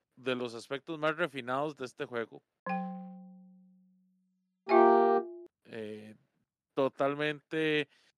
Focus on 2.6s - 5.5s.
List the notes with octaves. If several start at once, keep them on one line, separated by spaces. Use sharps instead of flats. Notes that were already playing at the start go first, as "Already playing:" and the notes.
F#3 G5
A#3 F4 G4 E5 G#5